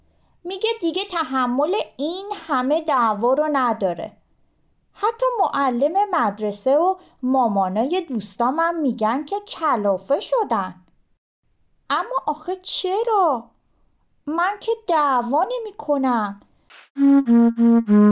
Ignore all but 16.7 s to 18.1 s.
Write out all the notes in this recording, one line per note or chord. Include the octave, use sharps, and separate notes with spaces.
C#4
A#3
A#3
G#3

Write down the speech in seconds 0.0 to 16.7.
میگه دیگه تحمل این همه دعوا رو نداره. حتی معلم مدرسه و مامانای دوستامم میگن که کلافه شدن. اما آخه چرا؟ من که دعوا نمی کنم